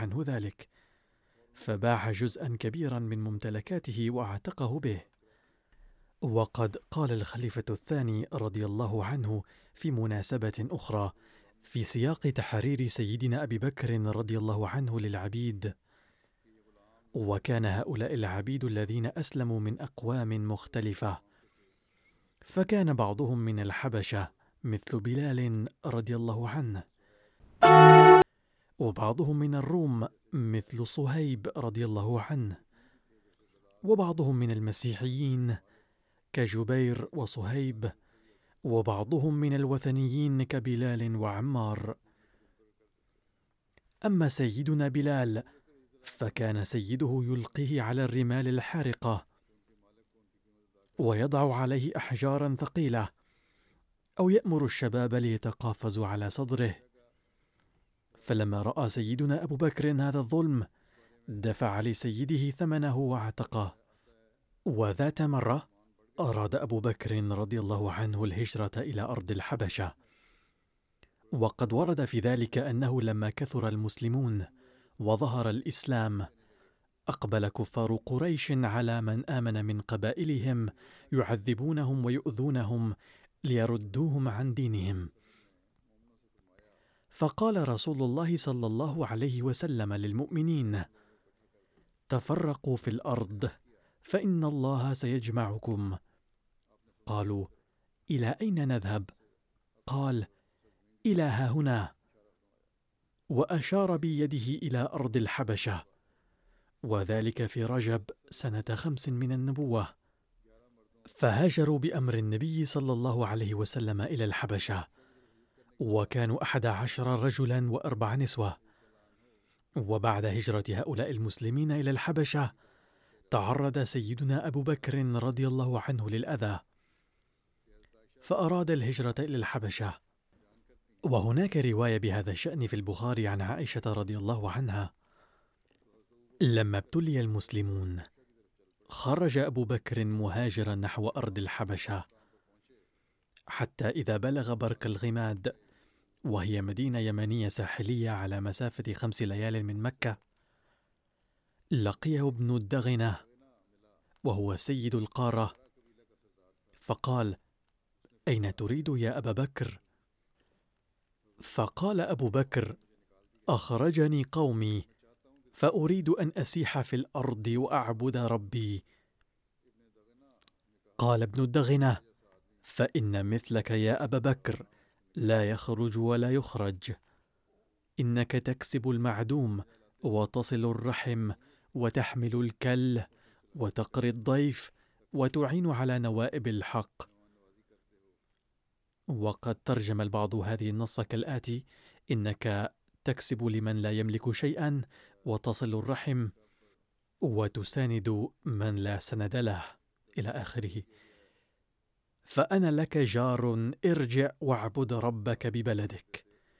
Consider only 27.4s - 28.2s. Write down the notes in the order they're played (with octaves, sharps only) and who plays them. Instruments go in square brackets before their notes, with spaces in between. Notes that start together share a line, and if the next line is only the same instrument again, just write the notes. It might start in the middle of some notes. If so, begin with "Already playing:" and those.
[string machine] D#3 [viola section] F#4 [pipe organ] A4 [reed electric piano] F5